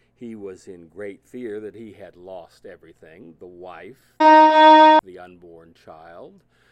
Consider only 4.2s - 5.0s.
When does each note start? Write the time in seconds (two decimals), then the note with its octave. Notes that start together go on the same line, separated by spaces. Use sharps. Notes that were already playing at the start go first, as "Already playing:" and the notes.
Already playing: D#4
4.51 D#4